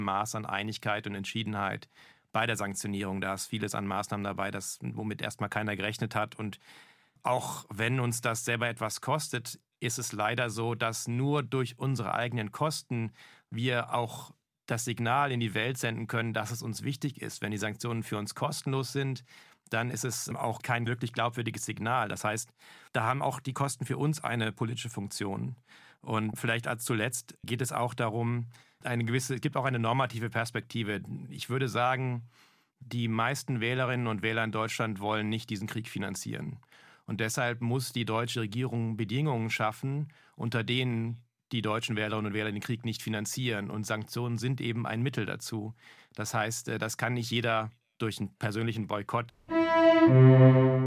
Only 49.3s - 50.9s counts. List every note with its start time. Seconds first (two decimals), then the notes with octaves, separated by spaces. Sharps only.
49.52 E4
50.11 C3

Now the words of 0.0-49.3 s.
Maß an Einigkeit und Entschiedenheit bei der Sanktionierung. Da ist vieles an Maßnahmen dabei, das, womit erstmal keiner gerechnet hat. Und auch wenn uns das selber etwas kostet, ist es leider so, dass nur durch unsere eigenen Kosten wir auch das Signal in die Welt senden können, dass es uns wichtig ist. Wenn die Sanktionen für uns kostenlos sind, dann ist es auch kein wirklich glaubwürdiges Signal. Das heißt, da haben auch die Kosten für uns eine politische Funktion. Und vielleicht als zuletzt geht es auch darum, eine gewisse, es gibt auch eine normative Perspektive. Ich würde sagen, die meisten Wählerinnen und Wähler in Deutschland wollen nicht diesen Krieg finanzieren. Und deshalb muss die deutsche Regierung Bedingungen schaffen, unter denen die deutschen Wählerinnen und Wähler den Krieg nicht finanzieren. Und Sanktionen sind eben ein Mittel dazu. Das heißt, äh, das kann nicht jeder durch einen persönlichen Boykott